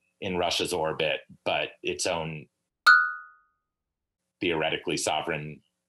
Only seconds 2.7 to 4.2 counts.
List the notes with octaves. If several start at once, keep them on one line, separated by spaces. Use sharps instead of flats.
D#6 F6 F#6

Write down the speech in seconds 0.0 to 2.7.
in Russia's orbit, but its own